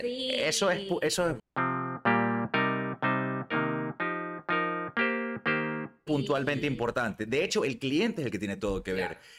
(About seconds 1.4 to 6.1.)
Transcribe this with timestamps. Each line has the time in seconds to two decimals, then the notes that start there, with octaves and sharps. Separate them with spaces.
1.56 C3 F3 C4
2.05 A#2 G3 A#3 G4
2.54 C3 G3 D#4 A#4
3.02 C3 G3 D#4 C5
3.50 C3 D#3 A#3 D#4 A#4
4.00 F3 D#4 G4
4.49 F3 D#4 A#4
4.97 A#3 G4 C5
5.46 D#3 A#3 G4 C5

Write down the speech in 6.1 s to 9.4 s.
puntualmente importante. De hecho, el cliente es el que tiene todo que ver.